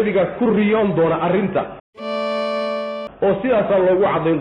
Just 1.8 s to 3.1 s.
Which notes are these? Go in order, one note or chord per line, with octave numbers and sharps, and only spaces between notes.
A3 D5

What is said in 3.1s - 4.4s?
oo sidaasaa loogu cadayn